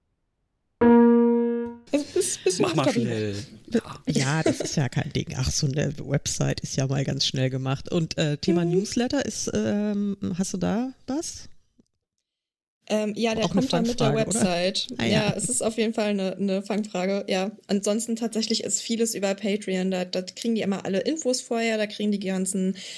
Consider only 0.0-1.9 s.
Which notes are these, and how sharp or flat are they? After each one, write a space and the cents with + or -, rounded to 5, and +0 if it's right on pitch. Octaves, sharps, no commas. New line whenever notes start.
A#3 +20